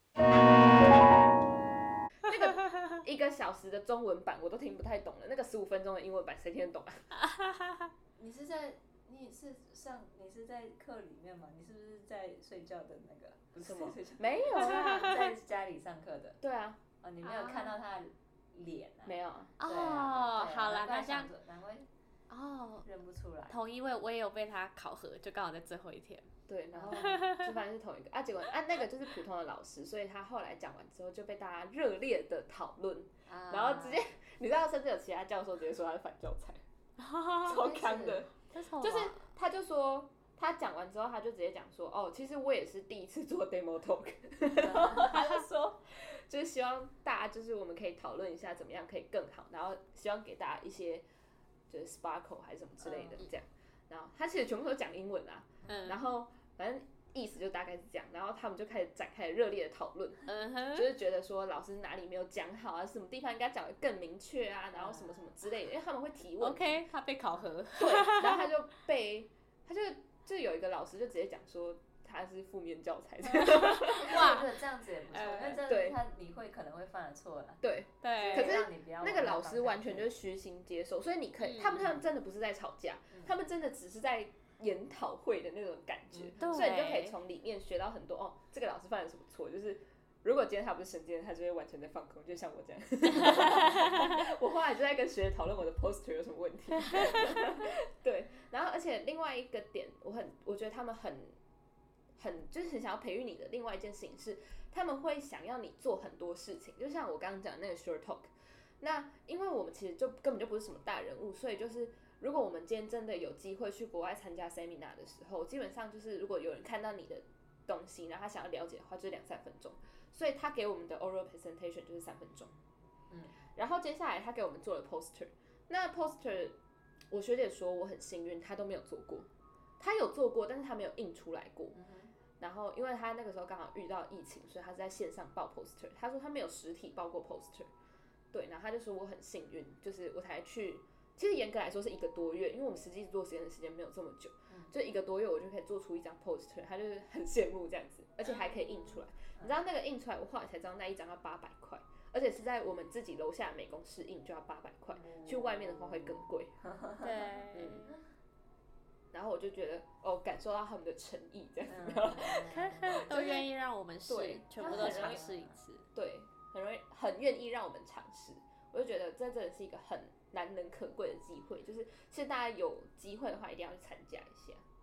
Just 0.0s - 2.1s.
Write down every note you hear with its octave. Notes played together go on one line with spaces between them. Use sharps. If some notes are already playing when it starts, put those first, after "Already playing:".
B2 A#3 D#4 F#4 D#5
C#5
G#5
B5
A#5